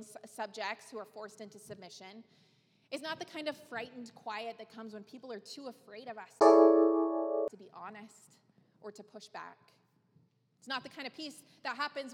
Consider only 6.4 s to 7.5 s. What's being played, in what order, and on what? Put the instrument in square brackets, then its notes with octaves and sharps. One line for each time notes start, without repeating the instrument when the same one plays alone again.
[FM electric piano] E4 G#4 A4 C#5 D5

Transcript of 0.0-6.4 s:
subjects who are forced into submission. It's not the kind of frightened quiet that comes when people are too afraid of us